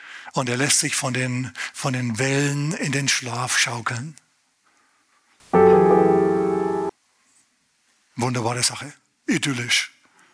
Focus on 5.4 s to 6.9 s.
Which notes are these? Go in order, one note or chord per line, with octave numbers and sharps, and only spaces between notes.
F#2 G4 A4
E3 G#4
E3 G4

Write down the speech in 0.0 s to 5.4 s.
Und er lässt sich von den, von den Wellen in den Schlaf schaukeln.